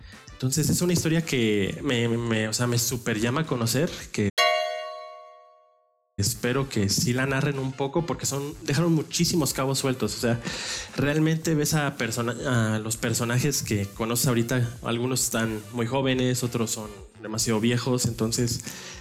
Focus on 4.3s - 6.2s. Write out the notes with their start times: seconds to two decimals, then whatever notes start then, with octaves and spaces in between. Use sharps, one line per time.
4.38 B4 D#5 F5 C#6 C#7 F7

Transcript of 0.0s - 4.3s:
Entonces es una historia que me, me- o sea, me super llama a conocer, que